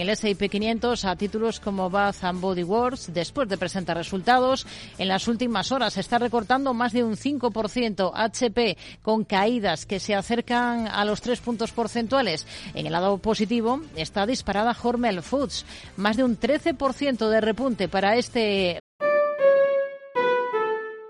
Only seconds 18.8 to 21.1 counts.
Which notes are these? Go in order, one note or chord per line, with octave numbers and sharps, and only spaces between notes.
D5
C#5
B4
A4